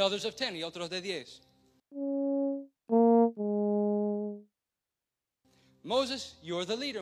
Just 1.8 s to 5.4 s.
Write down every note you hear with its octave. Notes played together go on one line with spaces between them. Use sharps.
C#4
A#3
G#3